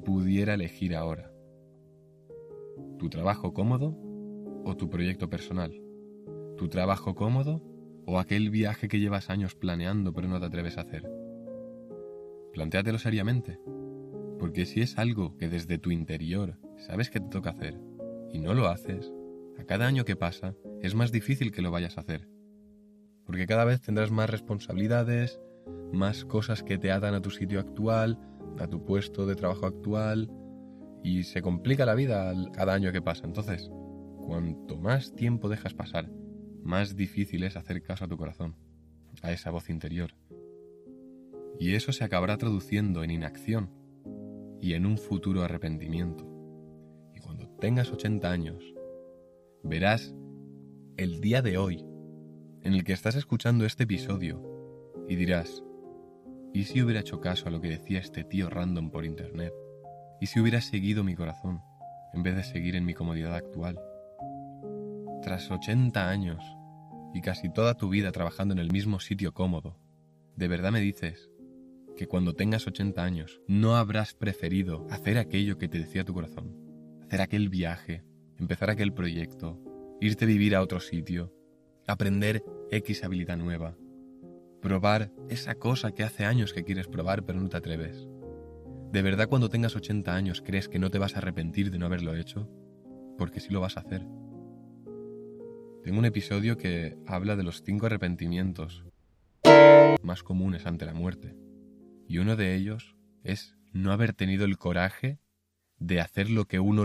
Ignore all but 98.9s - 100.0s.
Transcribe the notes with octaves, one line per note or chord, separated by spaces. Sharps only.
D3 E4 A#4 D5